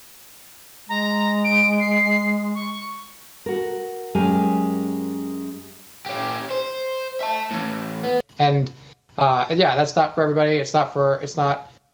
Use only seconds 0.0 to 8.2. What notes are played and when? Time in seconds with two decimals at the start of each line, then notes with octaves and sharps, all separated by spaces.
0.89 G#3 A#5
1.44 D7
1.80 C7
2.55 C#6
3.46 F#4 A#4
4.15 F#2 G#3 G4 A#4 G#5
6.06 C#4 G4
6.51 C5
7.21 E5 A5
7.51 A2 E3
8.03 B3